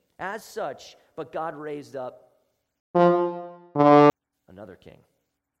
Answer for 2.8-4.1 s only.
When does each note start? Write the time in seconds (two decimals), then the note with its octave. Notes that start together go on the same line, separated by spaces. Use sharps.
2.95 F3
3.75 D3